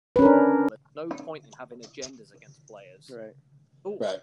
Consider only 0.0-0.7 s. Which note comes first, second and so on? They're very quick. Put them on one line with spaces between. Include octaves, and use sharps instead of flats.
B4 C#4 A#4 D4